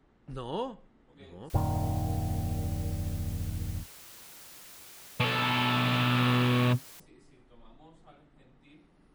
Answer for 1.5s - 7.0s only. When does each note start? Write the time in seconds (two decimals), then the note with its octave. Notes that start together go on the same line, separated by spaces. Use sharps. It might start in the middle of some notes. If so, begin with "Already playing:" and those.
1.54 D#1 F#2 A#2 D#3
5.20 B2 A4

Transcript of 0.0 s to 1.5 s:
No, no.